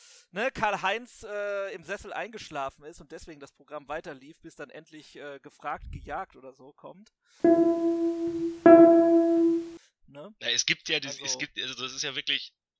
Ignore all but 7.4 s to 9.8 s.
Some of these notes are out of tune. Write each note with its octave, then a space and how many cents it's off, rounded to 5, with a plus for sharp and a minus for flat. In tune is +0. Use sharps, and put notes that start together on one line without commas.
E4 +30
E4 +25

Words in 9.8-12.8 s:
Ne? Ja, es gibt ja, das, also, es gibt, also das ist ja wirklich,